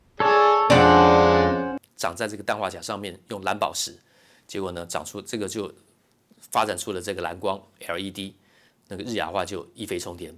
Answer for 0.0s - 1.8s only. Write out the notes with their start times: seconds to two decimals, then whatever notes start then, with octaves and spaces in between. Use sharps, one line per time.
0.20 G#4 A4 C#5 D5 A5
0.70 F2 D3 G#3 C#4 D4 C5 D5 F#5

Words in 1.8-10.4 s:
长在这个氮化镓上面，用蓝宝石，结果呢长出这个就 发展出了这个蓝光 LED，那个日亚化就一飞冲天。